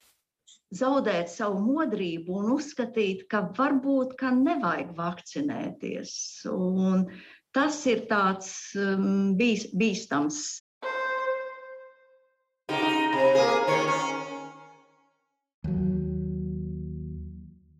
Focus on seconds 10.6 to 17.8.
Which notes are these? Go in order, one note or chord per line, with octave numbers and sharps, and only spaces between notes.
C5
C#3 D#4 G4
D#4
C3
A#3 G#4
D#3 C#4 C#5
C#4
D#2 F#3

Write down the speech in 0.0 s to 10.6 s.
zaudēt savu modrību un uzskatīt, ka varbūt ka nevajag vakcinēties. Un tas ir tāds um, bīst, bīstams